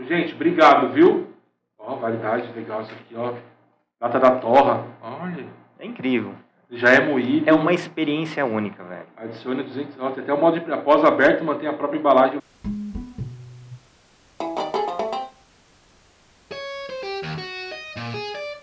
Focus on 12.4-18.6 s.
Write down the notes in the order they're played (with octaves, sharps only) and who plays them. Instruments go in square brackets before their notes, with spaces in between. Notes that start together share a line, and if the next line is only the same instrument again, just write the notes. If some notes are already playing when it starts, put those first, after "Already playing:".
[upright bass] G#3
B3
B2
[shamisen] E3
D#3 D#4 D5
G#4 A4
F3
A3
C4
[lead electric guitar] C#5
C5
G4
D#2
F#4
D#5
A#2
G#4
D5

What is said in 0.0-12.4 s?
Gente, obrigado, viu? Ó, variedade, legal isso aqui, ó. Data da torra. Olha, É incrível. já é moído. É uma experiência única, velho. Adicione 200 ó, tem até o modo de após aberto, mantém a própria embalagem em